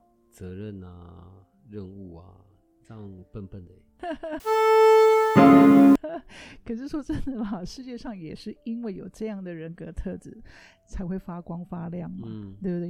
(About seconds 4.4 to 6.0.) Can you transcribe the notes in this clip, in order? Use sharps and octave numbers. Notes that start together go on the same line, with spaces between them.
A4
G#3 C#4 F4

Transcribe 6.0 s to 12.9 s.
可是说真的吧，世界上也是因为有这样的人格特质，才会发光发亮嘛，嗯、对不对？